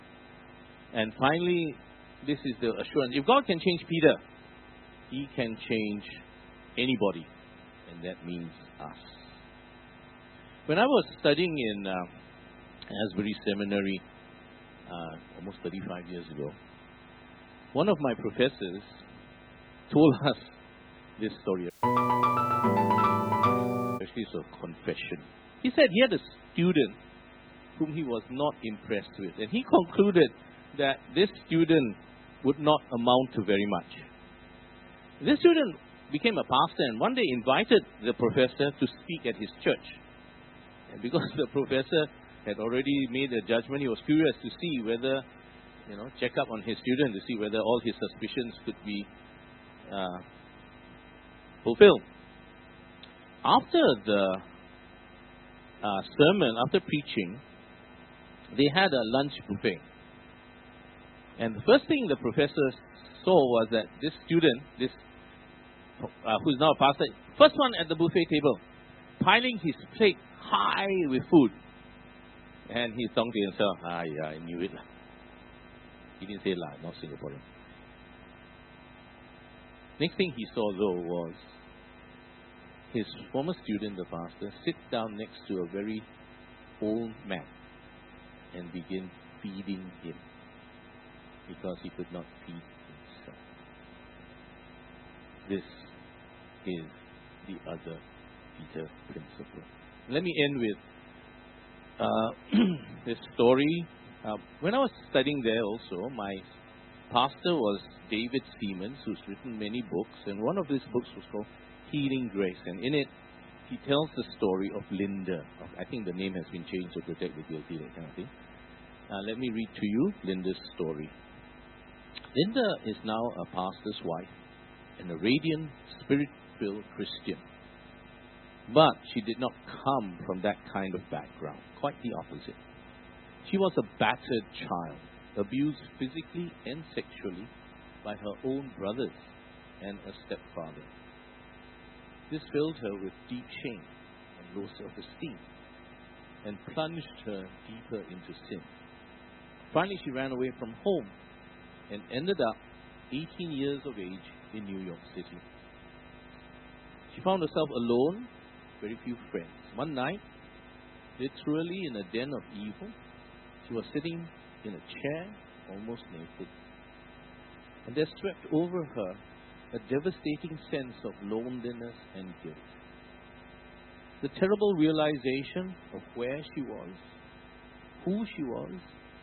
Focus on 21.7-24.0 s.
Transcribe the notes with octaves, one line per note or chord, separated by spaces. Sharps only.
B2 B3 B5
D6
B5
D6
E6
E6
A2 G3 B3 B5
A5
B5
E6
D6
B5
B2 G3 B3 D6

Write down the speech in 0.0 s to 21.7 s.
And finally, this is the assurance. If God can change Peter, He can change anybody, and that means us. When I was studying in uh, Asbury Seminary uh, almost 35 years ago, one of my professors told us this story.